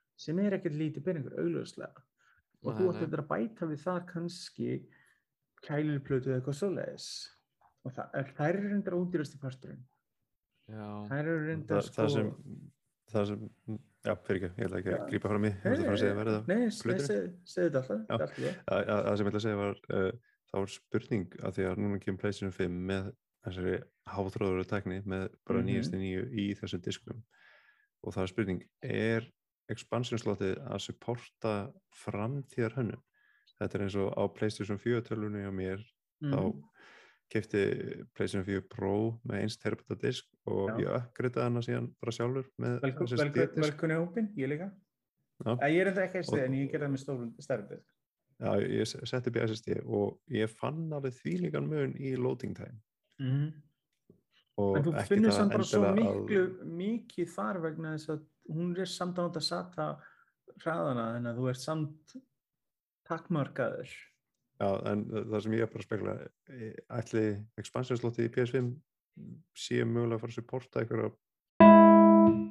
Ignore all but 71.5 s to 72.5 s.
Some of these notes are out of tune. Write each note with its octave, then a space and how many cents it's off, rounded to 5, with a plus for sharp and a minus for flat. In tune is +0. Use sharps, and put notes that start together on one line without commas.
G#3 +0 E4 +0